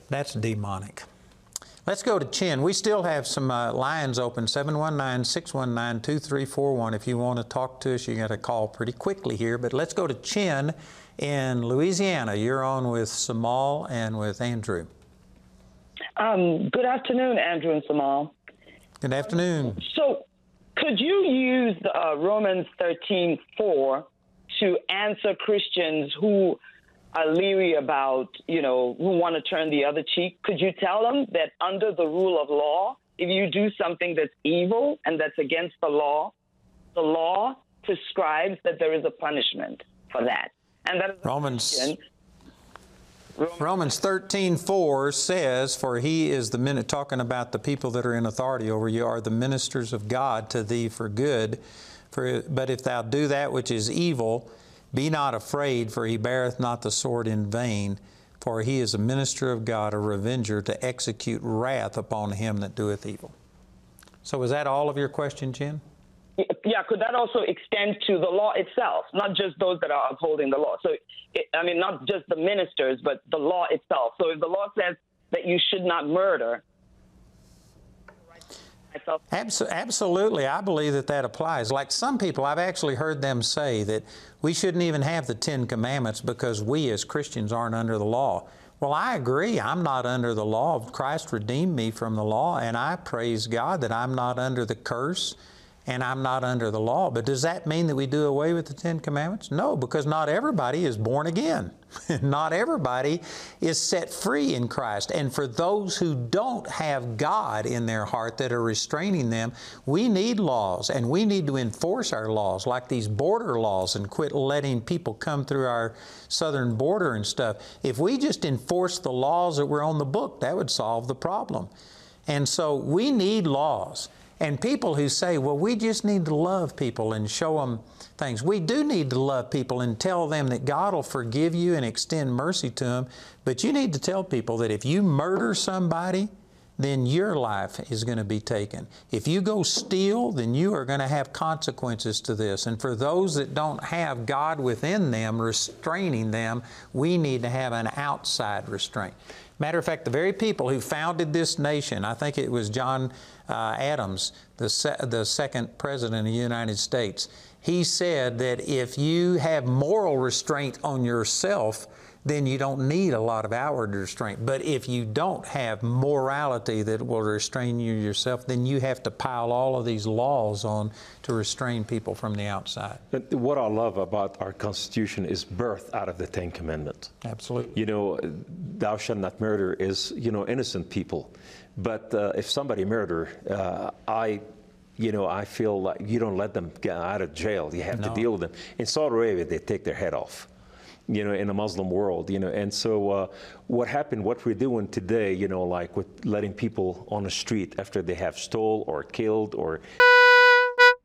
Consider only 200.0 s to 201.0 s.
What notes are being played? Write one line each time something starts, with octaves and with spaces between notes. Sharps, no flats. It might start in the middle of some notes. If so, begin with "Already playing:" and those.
Already playing: B4
B4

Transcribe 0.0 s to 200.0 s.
That's demonic. Let's go to Chin. We still have some uh, lines open 719 619 2341. If you want to talk to us, you got to call pretty quickly here. But let's go to Chin in Louisiana. You're on with Kamal and with Andrew. Um, good afternoon, Andrew and Kamal. Good afternoon. So, could you use uh, Romans 13 4 to answer Christians who are leery about, you know, who want to turn the other cheek? Could you tell them that under the rule of law, if you do something that's evil and that's against the law, the law prescribes that there is a punishment for that? And that is Romans. Romans 13, 4 says, For he is the minute, talking about the people that are in authority over you, are the ministers of God to thee for good. For, but if thou do that which is evil, be not afraid, for he beareth not the sword in vain. For he is a minister of God, a revenger to execute wrath upon him that doeth evil. So, is that all of your question, Jen? Yeah, could that also extend to the law itself, not just those that are upholding the law? So, it, I mean, not just the ministers, but the law itself. So, if the law says that you should not murder, Absolutely, I believe that that applies. Like some people, I've actually heard them say that we shouldn't even have the Ten Commandments because we as Christians aren't under the law. Well, I agree. I'm not under the law. Christ redeemed me from the law, and I praise God that I'm not under the curse and I'm not under the law. But does that mean that we do away with the Ten Commandments? No, because not everybody is born again. not everybody is set free in Christ. And for those who don't have God in their heart that are restraining them, we need laws and we need to enforce our laws, like these border laws, and quit letting people come through our southern border and stuff. If we just enforce the laws that were on the book, that would solve the problem. And so we need laws. And people who say, well, we just need to love people and show them things. We do need to love people and tell them that God will forgive you and extend mercy to them. But you need to tell people that if you murder somebody, then your life is going to be taken. If you go steal, then you are going to have consequences to this. And for those that don't have God within them restraining them, we need to have an outside restraint. Matter of fact, the very people who founded this nation, I think it was John uh, Adams, the, se- the second president of the United States, he said that if you have moral restraint on yourself, then you don't need a lot of outward restraint. But if you don't have morality that will restrain you yourself, then you have to pile all of these laws on to restrain people from the outside. But what I love about our Constitution is birth out of the Ten Commandments. Absolutely. You know, thou shalt not murder is, you know, innocent people. But uh, if somebody murder, uh, I you know, I feel like you don't let them get out of jail. You have no. to deal with them. In Saudi Arabia, they take their head off you know, in a Muslim world, you know. And so uh, what happened, what we're doing today, you know, like with letting people on the street after they have stole or killed or